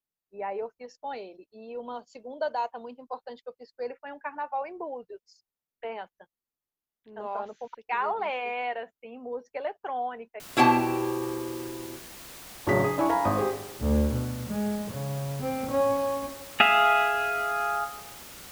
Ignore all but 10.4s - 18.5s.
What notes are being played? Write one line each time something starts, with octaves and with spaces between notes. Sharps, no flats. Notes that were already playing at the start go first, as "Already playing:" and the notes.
B2 E4 G4 C5 A5
A1 C#3 F#3 D4 G#4 B6
G#4
D4 E4 E5 G#5 C#6
F5 G#5 A#5 B5
G#1 D#6
G4 G#4 C5
D2
B2
G#3
C#3
C4
C#4
G#4 E5 F5